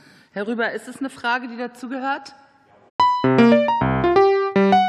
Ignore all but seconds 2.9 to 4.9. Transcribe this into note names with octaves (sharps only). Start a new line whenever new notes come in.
B5
C3
A#3
D5
A#5
C2
F4
G4
G3
F#5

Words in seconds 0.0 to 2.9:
Herr Rüber, ist es eine Frage, die dazugehört?